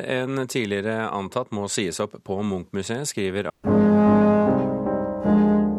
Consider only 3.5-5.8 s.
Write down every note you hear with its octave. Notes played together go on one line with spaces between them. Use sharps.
G#1 G2 F3 G#3
G#1 G2 F3
C2 C3 G3 C4 D#4
C2 C3 G3 C4 D#4
D#2 D3 F3 G#3